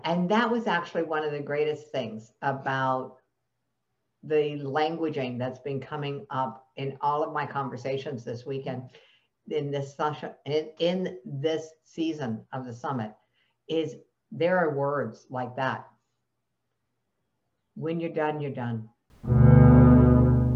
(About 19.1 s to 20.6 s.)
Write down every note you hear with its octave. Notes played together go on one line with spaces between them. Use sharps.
D2 B2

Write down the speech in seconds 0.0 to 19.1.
And that was actually one of the greatest things about the languaging that's been coming up in all of my conversations this weekend in this in, in this season of the summit is there are words like that. When you're done, you're done.